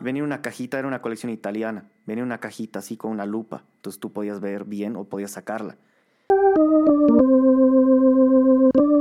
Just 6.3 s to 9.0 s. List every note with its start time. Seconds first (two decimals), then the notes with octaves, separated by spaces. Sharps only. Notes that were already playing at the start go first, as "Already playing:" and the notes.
Already playing: G4
6.56 D#4
6.87 D4
7.08 A#3
7.19 C4
8.75 C4
8.78 D4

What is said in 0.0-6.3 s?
Venía una cajita, era una colección italiana. Venía una cajita así con una lupa. Entonces tú podías ver bien o podías sacarla.